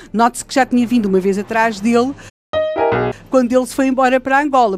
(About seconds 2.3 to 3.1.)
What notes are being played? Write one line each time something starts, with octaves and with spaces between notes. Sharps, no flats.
D#5
E4 G4 A#4 D#5 G#5
B1 G#4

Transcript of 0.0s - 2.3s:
Note-se que já tinha vindo uma vez atrás dele